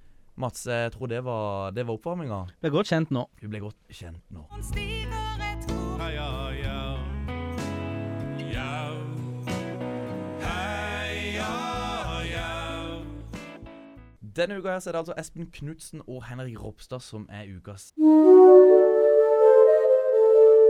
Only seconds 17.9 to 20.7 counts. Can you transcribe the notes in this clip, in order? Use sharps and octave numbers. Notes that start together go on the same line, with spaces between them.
D#4
F#4
D5
A4
D5
A4
C5
D#5
C5
A4
D5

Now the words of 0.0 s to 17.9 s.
Mats, jeg tror det var, det var oppvarminga. Ble godt kjent nå. Du ble godt kjent nå. Ja, ja. Ja. Denne uka her så er det altså Espen Knutsen og Henrik Ropstad som er ukas